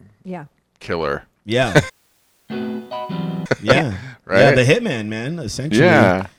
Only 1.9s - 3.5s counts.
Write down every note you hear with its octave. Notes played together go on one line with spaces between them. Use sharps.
A3 B3 C4 F#4 A4 B4
D#5 F#5 B5
E3 F#3 G3 B3 C4 F4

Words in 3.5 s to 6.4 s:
yeah yeah Right? the hitman man essentially. Yeah.